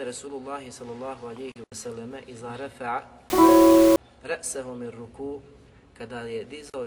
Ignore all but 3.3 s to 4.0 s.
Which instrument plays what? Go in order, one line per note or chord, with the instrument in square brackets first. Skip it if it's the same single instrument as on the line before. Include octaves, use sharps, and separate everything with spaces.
[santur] F#4
E4
C5
C#5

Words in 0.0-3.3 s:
Rasulullahi sallallahu alaihi wa sallam iza rafa'a